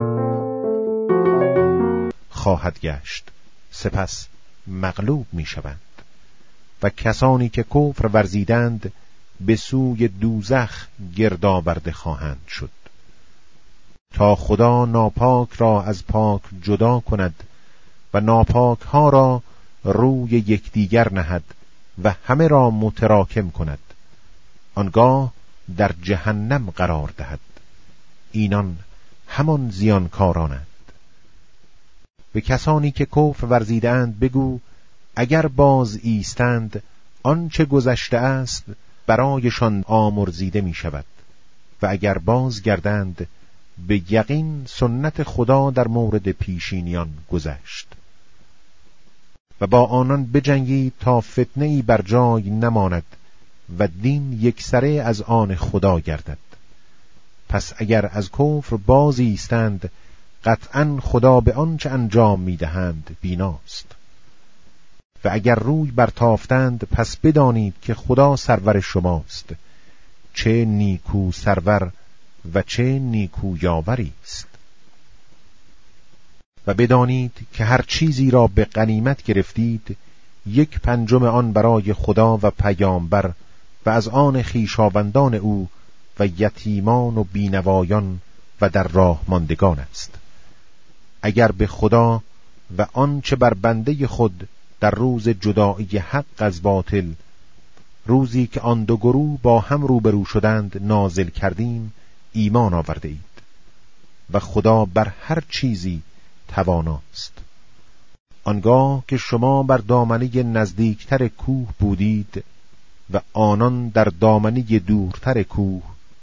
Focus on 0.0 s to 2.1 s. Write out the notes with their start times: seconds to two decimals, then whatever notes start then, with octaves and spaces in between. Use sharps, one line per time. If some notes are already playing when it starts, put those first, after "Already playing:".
Already playing: A#2 A4
0.17 C4
0.40 C4
0.64 A3
0.87 A3
1.09 F3 F#4
1.25 F#4
1.33 C3
1.41 C#5
1.56 F2 F#4
1.80 A#3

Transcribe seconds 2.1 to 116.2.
خواهد گشت. سپس مغلوب می شوند و کسانی که کفر ورزیدند به سوی دوزخ گردآورده خواهند شد. تا خدا ناپاک را از پاک جدا کند و ناپاک ها را روی یکدیگر نهد و همه را متراکم کند. آنگاه در جهنم قرار دهد. اینان همان زیانکارانند. به کسانی که کفر ورزیدند بگو اگر باز ایستند آنچه گذشته است برایشان آمرزیده می شود و اگر باز گردند به یقین سنت خدا در مورد پیشینیان گذشت. و با آنان بجنگید تا فتنه ای بر جای نماند. و دین یکسره از آن خدا گردد. پس اگر از کفر باز ایستند قطعا خدا به آنچه انجام می‌دهند بیناست. و اگر روی برتافتند پس بدانید که خدا سرور شماست. چه نیکو سرور و چه نیکو یاوری است. و بدانید که هر چیزی را به غنیمت گرفتید یک پنجم آن برای خدا و پیامبر و از آن خیشابندان او و یتیمان و بینوایان و در راه ماندگان است. اگر به خدا و آنچه بر بنده خود در روز جدایی حق از باطل روزی که آن دو گروه با هم روبرو شدند نازل کردیم ایمان آورده اید. و خدا بر هر چیزی تواناست. آنگاه که شما بر دامنه نزدیکتر کوه بودید و آنان در دامنه دورتر کوه